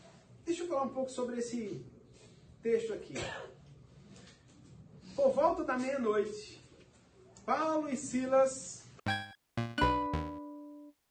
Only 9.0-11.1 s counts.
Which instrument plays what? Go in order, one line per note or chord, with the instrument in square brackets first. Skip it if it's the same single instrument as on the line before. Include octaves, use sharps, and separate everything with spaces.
[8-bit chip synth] G#2 G5 G#6
A#2
[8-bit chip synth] B1 F#6 [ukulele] D4 B4
[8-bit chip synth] D#2